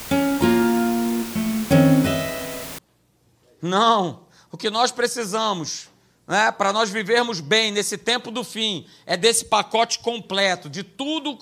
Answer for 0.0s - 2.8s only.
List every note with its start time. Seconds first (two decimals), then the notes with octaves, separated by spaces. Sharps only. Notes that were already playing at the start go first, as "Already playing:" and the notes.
0.11 C#4
0.41 A#3 F4 A#5
1.35 A3
1.70 D#3 C4 C#4
2.04 B4 D#5 E5